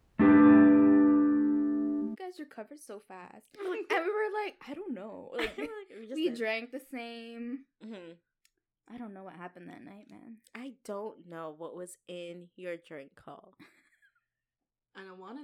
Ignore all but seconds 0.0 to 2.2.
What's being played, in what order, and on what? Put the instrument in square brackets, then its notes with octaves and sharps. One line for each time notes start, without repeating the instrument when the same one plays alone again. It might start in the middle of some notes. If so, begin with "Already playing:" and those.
[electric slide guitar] A3 D4 G4 B4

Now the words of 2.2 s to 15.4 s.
guys recover so fast?" We're And we were like, "I don't know." Like we just we drank the same. Mhm. I don't know what happened that night, man. I don't know what was in your drink call. I don't want to